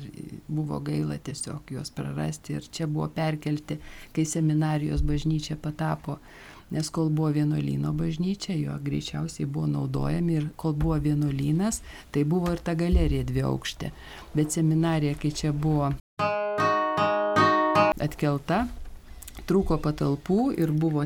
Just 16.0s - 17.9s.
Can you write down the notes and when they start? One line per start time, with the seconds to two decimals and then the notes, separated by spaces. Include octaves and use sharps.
16.19 G#3
16.58 D#4 F#4
16.97 G#3
17.36 D#4 F#4
17.75 G#3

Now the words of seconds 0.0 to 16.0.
ir buvo gaila tiesiog juos prarasti ir čia buvo perkelti, kai seminarijos bažnyčia patapo nes kol buvo vienuolyno bažnyčia, jo greičiausiai buvo naudojami ir kol buvo vienuolynas, tai buvo ir ta galerija dvi aukštė. Bet seminarija, kai čia buvo